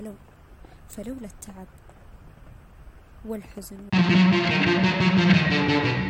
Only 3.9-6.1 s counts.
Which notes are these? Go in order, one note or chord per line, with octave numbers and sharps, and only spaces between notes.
F#3
F3
F3
F#3
F3
D#3
F3
F#3
F#3
F3
D#3
D3
D3
B2